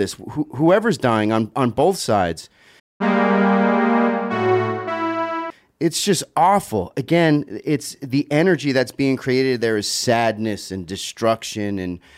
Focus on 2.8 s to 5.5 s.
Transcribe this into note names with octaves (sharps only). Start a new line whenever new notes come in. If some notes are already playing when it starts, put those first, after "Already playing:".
G3 G#3 A#3
A2 F#4
E4